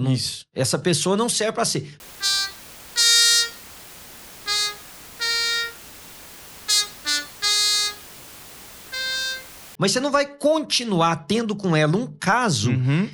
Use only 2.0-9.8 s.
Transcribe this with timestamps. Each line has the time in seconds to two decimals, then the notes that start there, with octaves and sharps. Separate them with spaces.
2.22 G4
2.97 A#4
4.47 G#4
5.21 A#4
6.69 G#4
7.06 D4
7.43 G#4
8.93 C5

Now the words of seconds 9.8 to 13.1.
Mas você não vai continuar tendo com ela um caso Uhum.